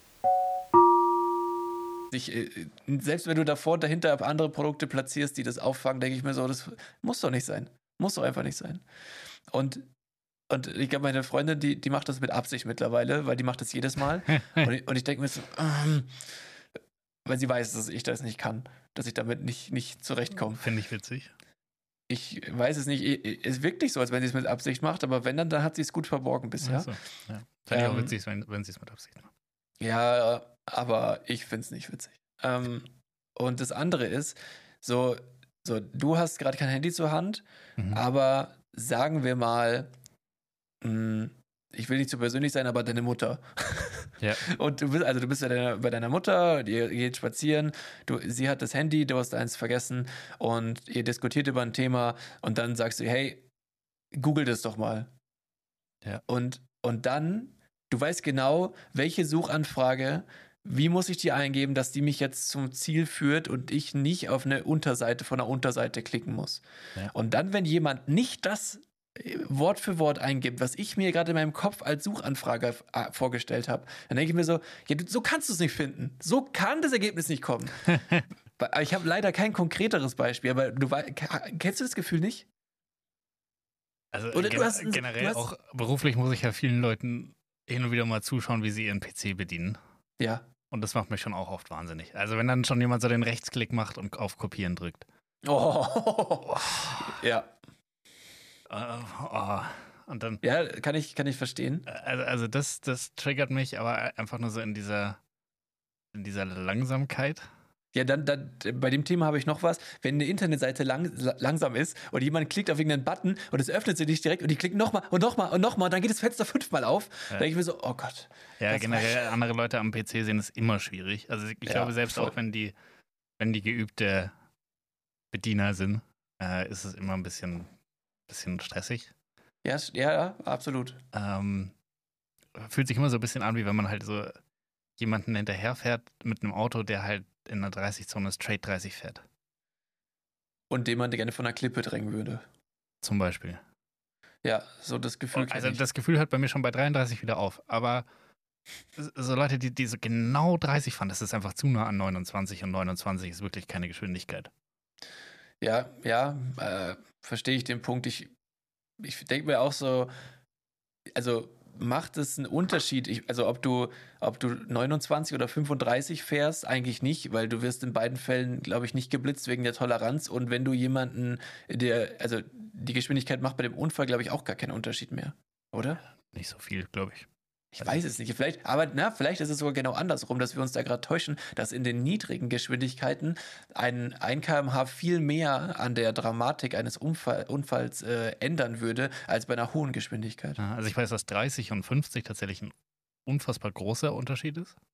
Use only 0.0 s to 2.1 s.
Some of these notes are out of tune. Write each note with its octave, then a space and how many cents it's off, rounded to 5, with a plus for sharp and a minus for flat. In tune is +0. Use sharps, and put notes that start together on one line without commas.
C#5 +0 F#5 +0
F4 +0 A#5 +30 D6 +0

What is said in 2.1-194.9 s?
Ich, äh, selbst wenn du davor und dahinter andere Produkte platzierst, die das auffangen, denke ich mir so, das muss doch nicht sein. Muss doch einfach nicht sein. Und, und ich glaube, meine Freundin, die, die macht das mit Absicht mittlerweile, weil die macht das jedes Mal. und ich, und ich denke mir so, ähm, weil sie weiß, dass ich das nicht kann, dass ich damit nicht, nicht zurechtkomme. Finde ich witzig. Ich weiß es nicht. Es wirkt nicht so, als wenn sie es mit Absicht macht, aber wenn dann, dann hat sie es gut verborgen bisher. So, ja. Finde ich auch ähm, witzig, wenn, wenn sie es mit Absicht macht. Ja, aber ich finde es nicht witzig. Ähm, und das andere ist, so, so du hast gerade kein Handy zur Hand, mhm. aber sagen wir mal, mh, hm, ich will nicht zu persönlich sein, aber deine Mutter. Ja. Und du bist, also du bist bei deiner, bei deiner Mutter, ihr geht spazieren, du, sie hat das Handy, du hast eins vergessen und ihr diskutiert über ein Thema und dann sagst du, hey, google das doch mal. Ja. Und, und dann Du weißt genau, welche Suchanfrage, wie muss ich die eingeben, dass die mich jetzt zum Ziel führt und ich nicht auf eine Unterseite von einer Unterseite klicken muss. Ja. Und dann, wenn jemand nicht das äh, Wort für Wort eingibt, was ich mir gerade in meinem Kopf als Suchanfrage äh, vorgestellt habe, dann denke ich mir so, ja, so kannst du es nicht finden. So kann das Ergebnis nicht kommen. ich habe leider kein konkreteres Beispiel, aber du kennst du das Gefühl nicht? Also Oder gen hast, generell auch beruflich muss ich ja vielen Leuten hin und wieder mal zuschauen, wie sie ihren PC bedienen. Ja. Und das macht mich schon auch oft wahnsinnig. Also wenn dann schon jemand so den Rechtsklick macht und auf Kopieren drückt. Oh. oh. Ja. Uh, oh. Und dann. Ja, kann ich, kann ich verstehen. Also, also das, das triggert mich, aber einfach nur so in dieser, in dieser Langsamkeit. Ja, dann, dann bei dem Thema habe ich noch was. Wenn eine Internetseite lang, langsam ist und jemand klickt auf irgendeinen Button und es öffnet sich nicht direkt und die klicken nochmal und nochmal und nochmal und dann geht das Fenster fünfmal auf, ja. dann denke ich mir so, oh Gott. Ja, generell andere Leute am PC sehen ist immer schwierig. Also ich ja, glaube, selbst voll. auch wenn die, wenn die geübte Bediener sind, äh, ist es immer ein bisschen, bisschen stressig. Ja, ja, absolut. Ähm, fühlt sich immer so ein bisschen an, wie wenn man halt so jemanden hinterherfährt mit einem Auto, der halt in der 30-Zone straight 30 fährt. Und den man gerne von der Klippe drängen würde. Zum Beispiel. Ja, so das Gefühl. also das Gefühl hört bei mir schon bei 33 wieder auf. Aber so Leute, die, die so genau 30 fahren, das ist einfach zu nah an 29 und 29 ist wirklich keine Geschwindigkeit. Ja, ja, äh, verstehe ich den Punkt. Ich, ich denke mir auch so, also macht es einen Unterschied? Ich, also ob du, ob du 29 oder 35 fährst, eigentlich nicht, weil du wirst in beiden Fällen, glaube ich, nicht geblitzt wegen der Toleranz. Und wenn du jemanden, der, also die Geschwindigkeit macht bei dem Unfall, glaube ich, auch gar keinen Unterschied mehr, oder? Nicht so viel, glaube ich. Ich weiß es nicht. Vielleicht, aber na, vielleicht ist es sogar genau andersrum, dass wir uns da gerade täuschen, dass in den niedrigen Geschwindigkeiten ein 1 kmh viel mehr an der Dramatik eines Unfall, Unfalls äh, ändern würde, als bei einer hohen Geschwindigkeit. Ja, also ich weiß, dass 30 und 50 tatsächlich ein unfassbar großer Unterschied ist.